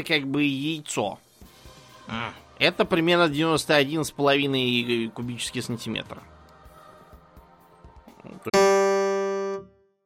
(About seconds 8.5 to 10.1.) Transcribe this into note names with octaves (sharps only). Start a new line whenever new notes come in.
G3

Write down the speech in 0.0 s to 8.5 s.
как бы яйцо. Это примерно 91,5 кубических сантиметра. То